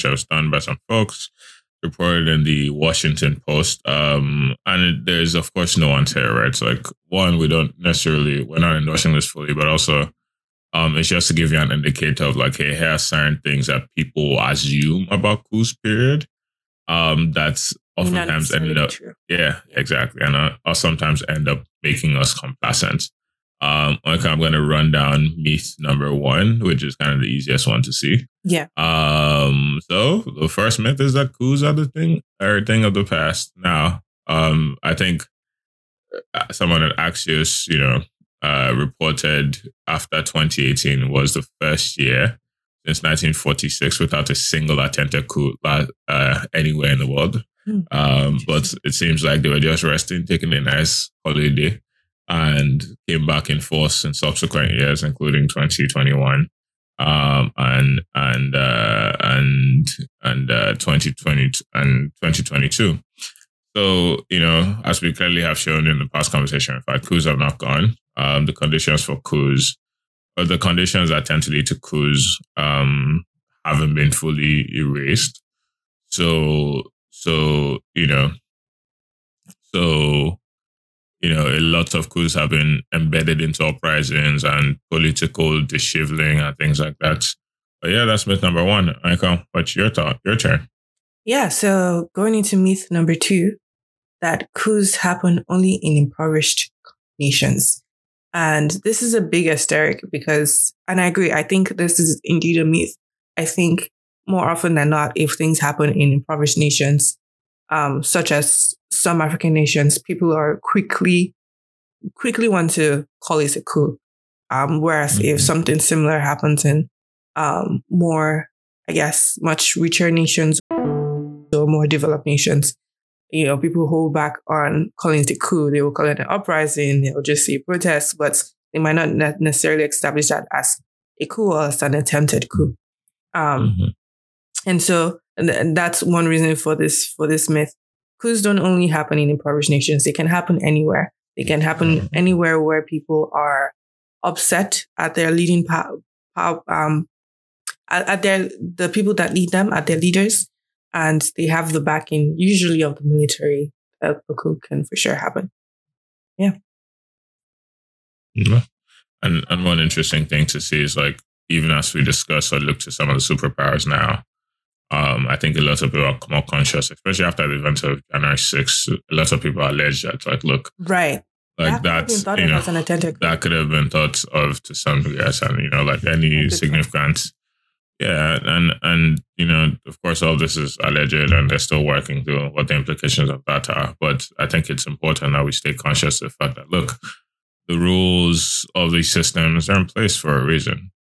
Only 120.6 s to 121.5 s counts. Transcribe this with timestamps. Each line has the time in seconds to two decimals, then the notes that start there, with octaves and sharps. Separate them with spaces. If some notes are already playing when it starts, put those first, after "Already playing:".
120.71 E4
120.78 B3
120.85 D3